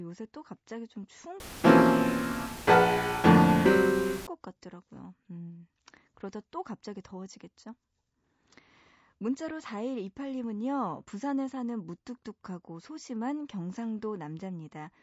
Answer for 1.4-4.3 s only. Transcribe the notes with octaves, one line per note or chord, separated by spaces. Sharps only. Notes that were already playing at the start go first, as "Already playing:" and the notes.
B2 E3 F3 A#3 C4 C#4
A#1 G#4 B4 F#5 A5 F6
F2 A2 D3 F3 A#3
F#3 G3 C4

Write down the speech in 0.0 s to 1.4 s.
요새 또 갑자기 좀 추운